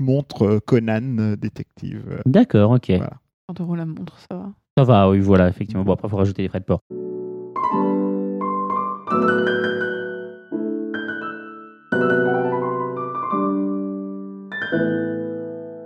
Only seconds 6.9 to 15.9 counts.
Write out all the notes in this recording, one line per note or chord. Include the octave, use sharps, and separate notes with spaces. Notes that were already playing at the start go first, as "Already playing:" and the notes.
Already playing: B2 F#3 A3 D4
C6
B5
D3 G3 B3 A5
C6
C6
D6
D6
A2 F#3 B3 E6
E6
F#6
F#6
G6
G6
F#6
D3 A3 E4
G6
F#6
E6
C3 F#3 B3 F#6
E6
F#6
F#5
G5
A5
B5
C6
B5
D6
D6
C6
D3 G3 D4 D6
A6
G6
A2 E3 B3 E4 F#6